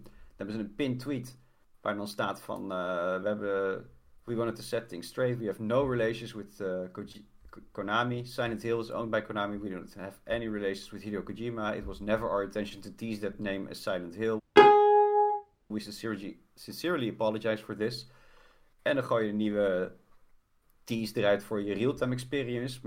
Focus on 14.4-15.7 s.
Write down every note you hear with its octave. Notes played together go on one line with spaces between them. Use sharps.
G#4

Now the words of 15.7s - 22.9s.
We sincerely, sincerely apologize for this. En dan gooi je een nieuwe tease eruit voor je real-time experience.